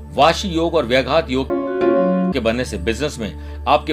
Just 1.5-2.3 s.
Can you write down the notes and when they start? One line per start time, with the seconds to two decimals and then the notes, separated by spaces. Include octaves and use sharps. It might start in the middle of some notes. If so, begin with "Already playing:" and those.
Already playing: C#4 F4 C#5
1.67 F#4
1.81 C#4 F4
1.96 F#3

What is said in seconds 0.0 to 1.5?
वाशी योग और व्याघात योग